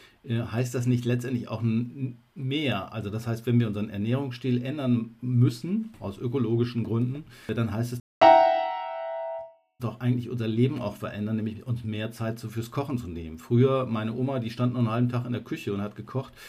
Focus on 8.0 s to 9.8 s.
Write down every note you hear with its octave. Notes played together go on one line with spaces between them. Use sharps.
E5 F#5 G5 A#5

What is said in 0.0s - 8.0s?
Äh, heißt das nicht letztendlich auch mehr? Also das heißt, wenn wir unseren Ernährungsstil ändern müssen, aus ökologischen Gründen, dann heißt es